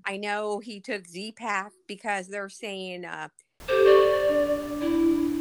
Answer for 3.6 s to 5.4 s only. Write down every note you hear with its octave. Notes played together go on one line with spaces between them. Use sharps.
G4 A4 C5 D6
D5 C#6
D4
E4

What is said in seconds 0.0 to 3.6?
I know he took Z-Pak because they're saying uh,